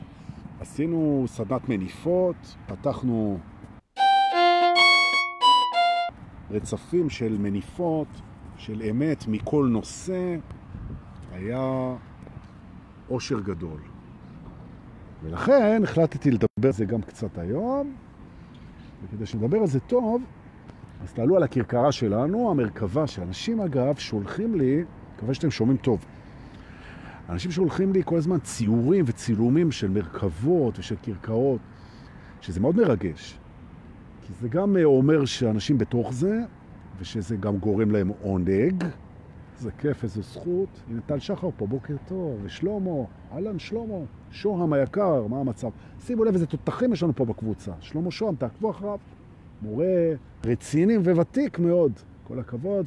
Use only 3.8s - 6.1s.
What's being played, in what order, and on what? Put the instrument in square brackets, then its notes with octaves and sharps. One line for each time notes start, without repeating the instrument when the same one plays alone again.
[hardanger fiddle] G5
F4
C#6
B5
F5